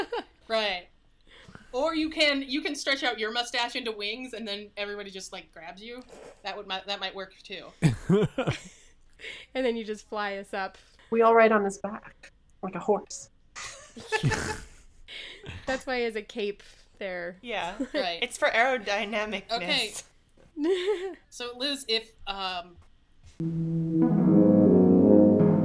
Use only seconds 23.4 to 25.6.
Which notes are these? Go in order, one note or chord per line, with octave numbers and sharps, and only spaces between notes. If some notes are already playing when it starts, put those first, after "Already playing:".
Already playing: E3
E3
B3
G#3
F#3 B3
G#2
F#2
G#2
E3 G#3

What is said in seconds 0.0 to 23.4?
Right. Or you can you can stretch out your mustache into wings, and then everybody just like grabs you. That would might, that might work too. And then you just fly us up. We all ride on his back, like a horse. That's why he has a cape there. yeah, Right. it's for aerodynamicness. Okay. So Liz, if um,